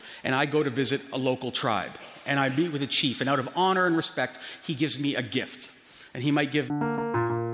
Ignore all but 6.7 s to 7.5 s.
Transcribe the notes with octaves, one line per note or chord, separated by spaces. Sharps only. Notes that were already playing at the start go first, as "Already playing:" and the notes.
Already playing: D3
A#3
A#3
A#2
A#2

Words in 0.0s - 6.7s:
and I go to visit a local tribe, and I meet with a chief, and out of honor and respect, he gives me a gift. And he might give